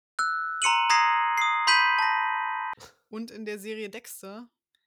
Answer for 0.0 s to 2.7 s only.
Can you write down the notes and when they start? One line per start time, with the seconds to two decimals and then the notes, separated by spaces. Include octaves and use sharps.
0.19 E6 F#6
0.62 A#5 C6 C#7 D#7 F#7
0.90 A#5 D#6 G#6 A#6 C7
1.38 D#6 C7
1.67 B5 C6 G6 B6 D#7 F#7
1.99 A5 A#6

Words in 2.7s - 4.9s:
und in der Serie Dexter,